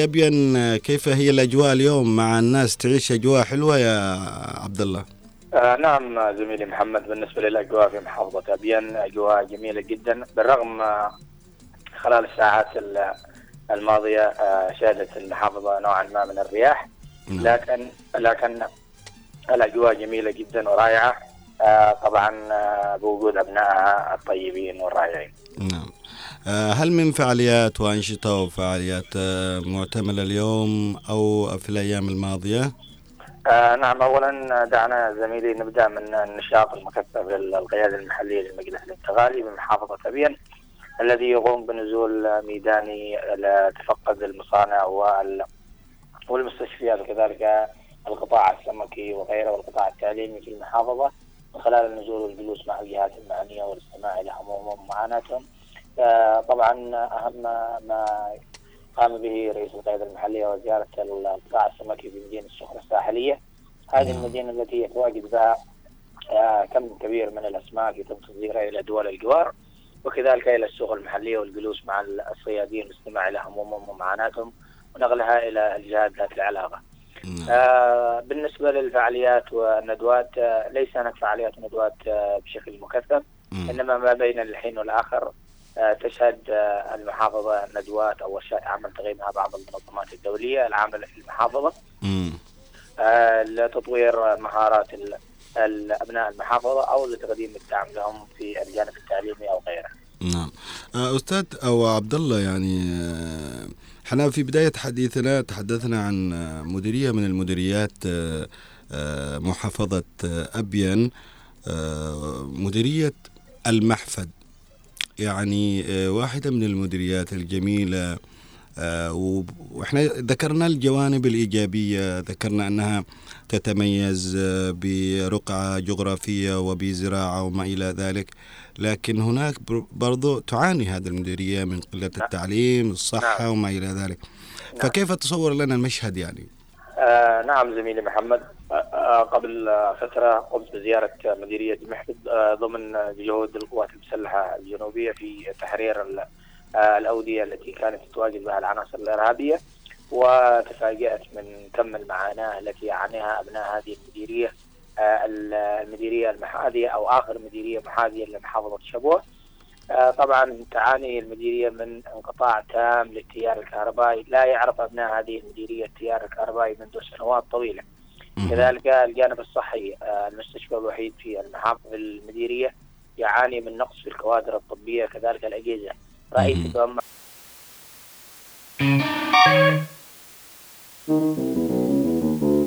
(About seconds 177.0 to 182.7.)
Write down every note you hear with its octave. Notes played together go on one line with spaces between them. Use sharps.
C#3
D4 D#4
F#5 A#5 C#6 D6
D#3 C#5
D#3
D#3
C2
E2
B1
C#2
E2
D#2
D2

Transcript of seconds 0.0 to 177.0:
أبين آه، كيف هي الأجواء اليوم مع الناس تعيش أجواء حلوة يا عبد الله آه نعم زميلي محمد بالنسبة للأجواء في محافظة أبين أجواء جميلة جدا. بالرغم خلال الساعات ال- الماضية آه، شهدت المحافظة نوعا ما من الرياح. نعم. لكن لكن الأجواء جميلة جدا ورائعة. آه، طبعا آه، بوجود أبنائها الطيبين والرائعين. نعم. هل من فعاليات وأنشطة وفعاليات آه، معتملة اليوم أو في الأيام الماضية؟ آه نعم اولا دعنا زميلي نبدأ من النشاط المكثف للقيادة المحلية للمجلس الانتقالي بمحافظة ابين الذي يقوم بنزول ميداني لتفقد المصانع وال- والمستشفيات وكذلك القطاع السمكي وغيره والقطاع التعليمي في المحافظة من خلال النزول والجلوس مع الجهات المعنية والاستماع إلى همومهم ومعاناتهم. طبعا أهم ما قام به رئيس القيادة المحلية وزيارة القطاع السمكي بمدينة السخنة الساحلية هذه نعم. المدينة التي يتواجد بها آه، كم كبير من الأسماك يتم تصديرها إلى دول الجوار وكذلك إلى السوق المحلية والجلوس مع الصيادين والاستماع إلى همومهم ومعاناتهم ونقلها إلى الجهات ذات العلاقة نعم. آه، بالنسبة للفعاليات والندوات آه، ليس هناك فعاليات وندوات آه، بشكل مكثف مم. إنما ما بين الحين والآخر آه، تشهد آه، المحافظة ندوات أو ورشات عمل تقيمها بعض المنظمات الدولية العامله في المحافظه مم. آه، لتطوير مهارات ال- ال- ابناء المحافظة أو لتقديم الدعم لهم في الجانب التعليمي أو غيره. نعم آه، أستاذ أو عبد الله يعني إحنا في بداية حديثنا تحدثنا عن مديرية من المديريات محافظة أبين مديرية المحفد يعني آه، واحدة من المديريات الجميلة آه، و- وإحنا ذكرنا الجوانب الإيجابية ذكرنا أنها تتميز آه، برقعة جغرافية وبزراعة وما إلى ذلك لكن هناك بر- برضو تعاني هذه المديرية من قلة التعليم الصحة نعم. وما إلى ذلك. فكيف تصور لنا المشهد يعني؟ آه نعم زميلي محمد. آه آه قبل فترة قمت بزيارة مديرية المحفد آه ضمن جهود القوات المسلحة الجنوبية في تحرير آه الأودية التي كانت تتواجد بها العناصر الإرهابية وتفاجأت من كم المعاناة التي يعانيها أبناء هذه المديرية آه ال- المديرية المحاذية أو آخر مديرية محاذية لمحافظة شبوة. طبعا تعاني المديرية من انقطاع تام للتيار الكهربائي، لا يعرف أبناء هذه المديرية التيار الكهربائي منذ سنوات طويلة. كذلك الجانب الصحي آه، المستشفى الوحيد في المحافظة المديرية يعاني من نقص في الكوادر الطبية كذلك الأجهزة. رايت مم. بأم